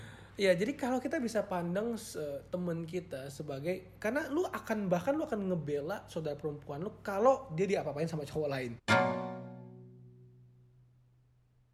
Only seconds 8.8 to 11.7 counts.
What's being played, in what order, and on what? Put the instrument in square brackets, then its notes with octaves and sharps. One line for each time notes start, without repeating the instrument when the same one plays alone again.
[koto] B2 F#3 A#3 F4 D5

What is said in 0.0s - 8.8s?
Iya, jadi kalau kita bisa pandang temen kita sebagai karena lu akan bahkan lu akan ngebela saudara perempuan lu kalau dia diapa-apain sama cowok lain.